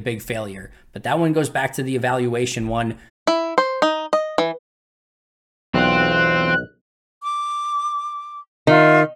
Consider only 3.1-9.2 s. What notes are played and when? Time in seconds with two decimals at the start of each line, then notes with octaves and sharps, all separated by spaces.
3.27 E4
3.58 C5
3.82 D#4
4.13 D#5
4.38 E3
5.74 B1 E2 C4 F4 F#6
7.22 D6
8.67 D#3 F4 E5